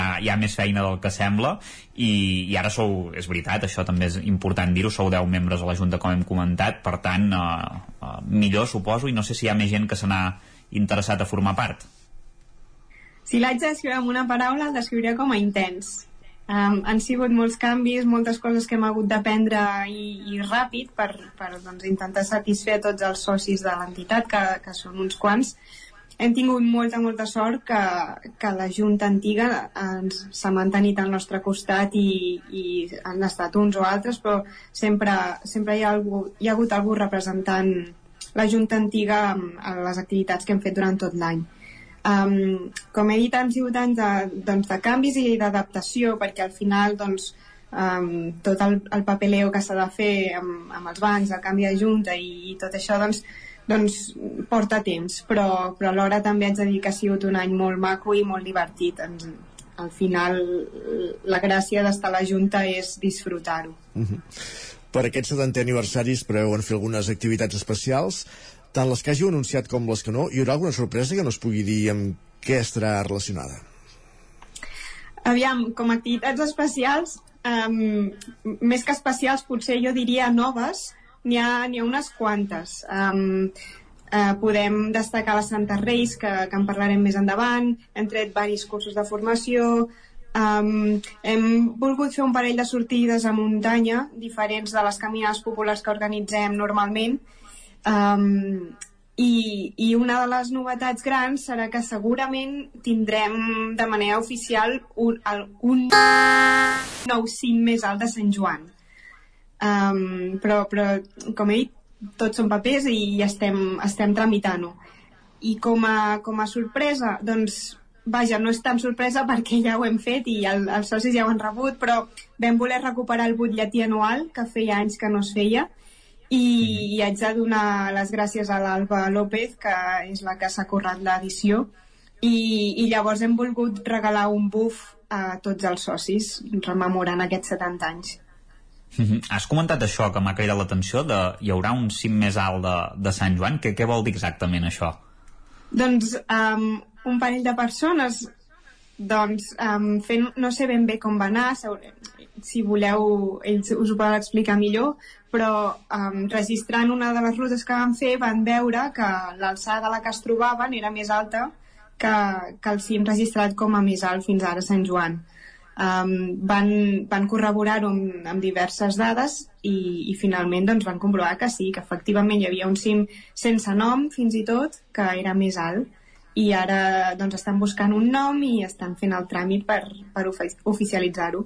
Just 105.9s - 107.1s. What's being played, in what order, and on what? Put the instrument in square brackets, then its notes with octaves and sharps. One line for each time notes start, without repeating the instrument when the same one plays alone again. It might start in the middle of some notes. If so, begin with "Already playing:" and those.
[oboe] C4 [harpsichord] G#4